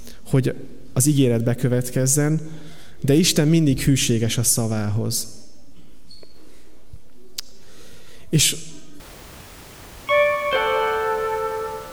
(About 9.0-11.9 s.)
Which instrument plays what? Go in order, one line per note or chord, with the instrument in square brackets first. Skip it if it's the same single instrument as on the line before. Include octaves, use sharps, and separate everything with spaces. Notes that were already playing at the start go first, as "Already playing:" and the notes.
[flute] D5 [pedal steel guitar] C#6
[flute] A4 [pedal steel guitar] C5 D5 F#5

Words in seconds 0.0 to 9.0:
hogy az ígéret bekövetkezzen, de Isten mindig hűséges a szavához. És